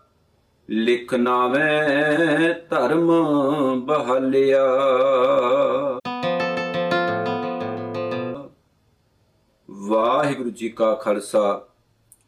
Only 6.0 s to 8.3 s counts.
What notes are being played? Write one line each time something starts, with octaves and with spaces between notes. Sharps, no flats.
B3
F3
A4
A4
F3
F4
A2
B3
F3
A2
A2
F3
B2